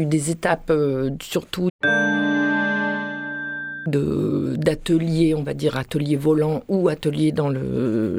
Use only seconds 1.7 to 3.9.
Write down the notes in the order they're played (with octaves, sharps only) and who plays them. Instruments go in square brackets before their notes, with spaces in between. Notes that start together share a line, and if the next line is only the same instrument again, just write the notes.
[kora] D3 A#3 [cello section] G#3 D4 [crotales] G6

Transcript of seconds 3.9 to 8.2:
de d'ateliers, on va dire ateliers volants ou ateliers dans le